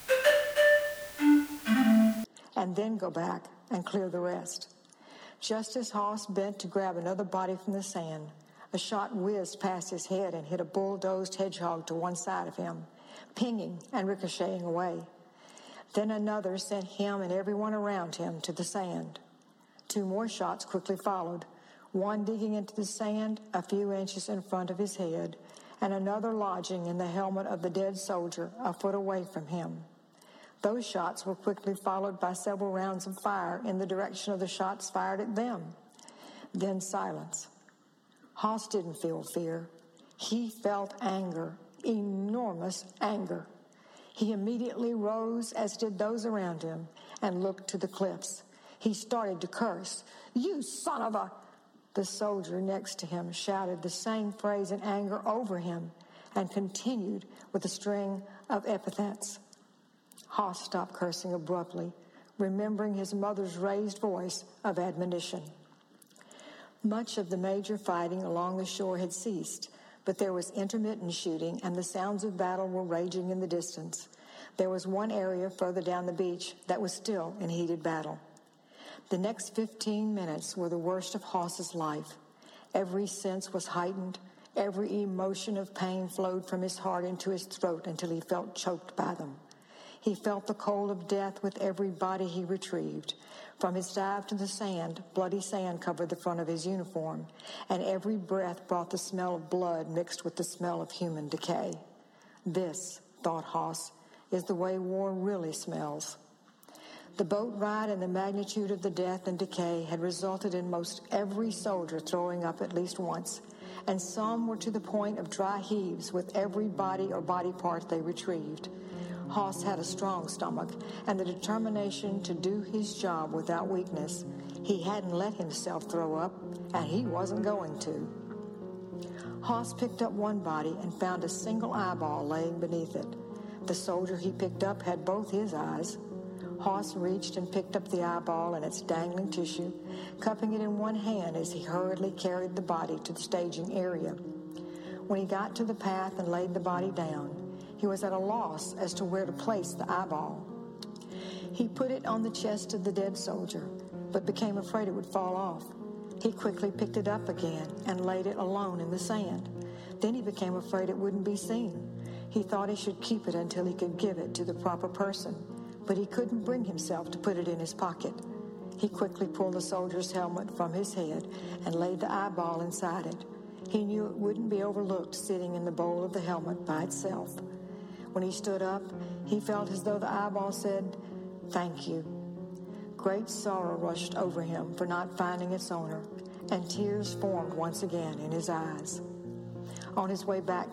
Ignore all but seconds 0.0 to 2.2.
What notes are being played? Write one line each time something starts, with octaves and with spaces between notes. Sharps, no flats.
C5
D5
D5
D4
A3
C4
A3